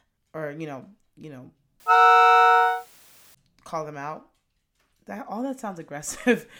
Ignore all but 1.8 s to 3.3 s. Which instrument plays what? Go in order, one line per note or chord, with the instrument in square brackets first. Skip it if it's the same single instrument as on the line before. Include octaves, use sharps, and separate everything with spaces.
[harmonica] A#4 F#5 E6